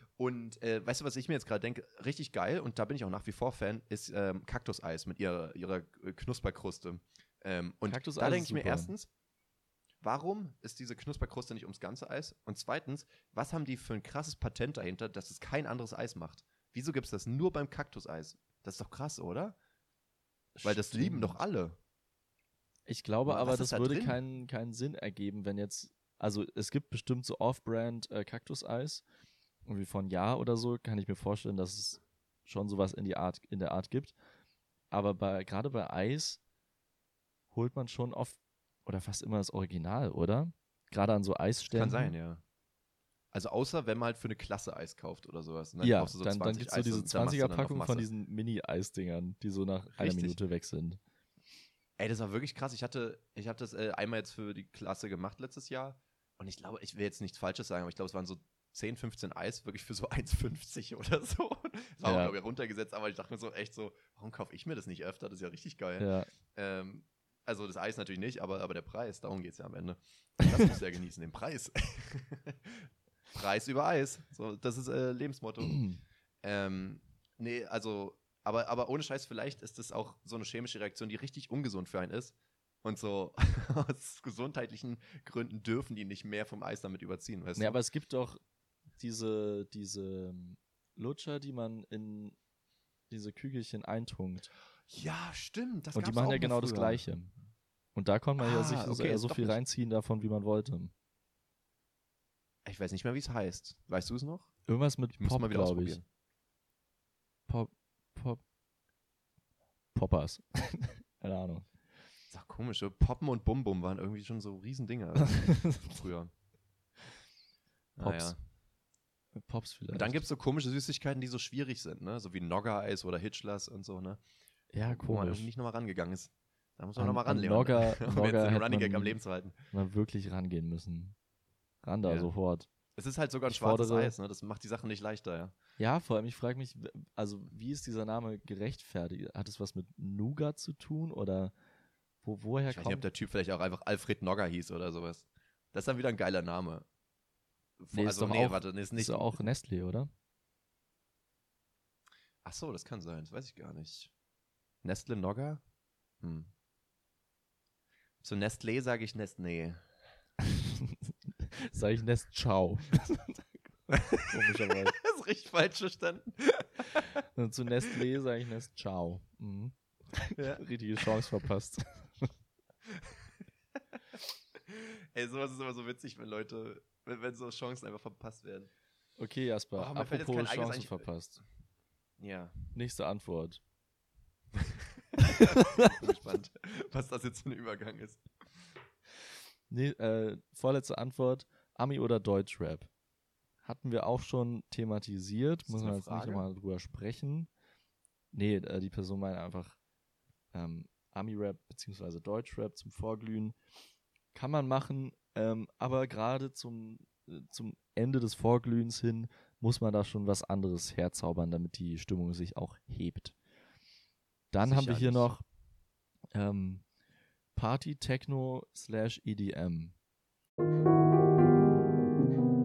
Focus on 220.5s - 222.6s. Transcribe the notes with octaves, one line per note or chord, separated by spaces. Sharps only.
D#3 F4
D#3
E4 F#4
D#3
F4 G4
D#3
B3 F4 G4
G#3
D#3
D#3
C3
B3